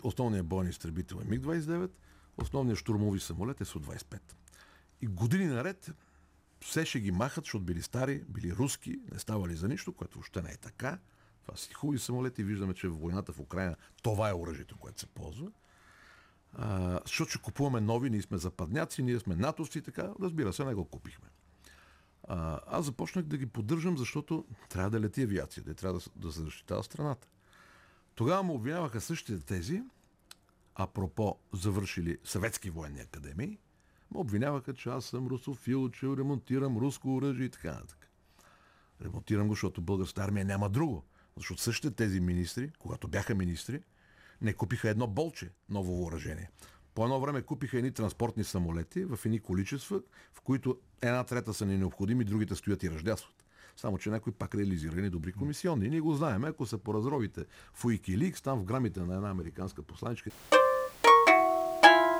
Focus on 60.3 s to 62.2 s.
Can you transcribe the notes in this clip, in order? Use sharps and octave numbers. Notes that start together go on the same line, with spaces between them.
C5 D5
A#4 C#6
E4 F#4
E4 F4 G#5 B5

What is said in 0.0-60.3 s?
основният бойен изтребител е МиГ-29, основният штурмови самолет е Су-25. И години наред все ще ги махат, защото били стари, били руски, не ставали за нищо, което въобще не е така. Това са хубави самолети. Виждаме, че в войната в Украина това е оръжието, което се ползва. Защото ще купуваме нови, ние сме западняци, ние сме натовци, така, разбира се, не го купихме. А, аз започнах да ги поддържам, защото трябва да лети авиация, да трябва да, да се защитава страната. Тогава му обвиняваха същите тези, апропо завършили съветски военни академии, ме обвиняваха, че аз съм русофил, че ремонтирам руско оръжие и така нататък. Ремонтирам го, защото българската армия няма друго. Защото същите тези министри, когато бяха министри, не купиха едно болче ново въоръжение. По едно време купиха едни транспортни самолети в едни количества, в които една трета са ни необходими, другите стоят и ръждясват. Само, че някой пак реализирани добри комисионни. Ние го знаем. Ако се поразровите в Wikileaks, там в грамите на една американска посланичка,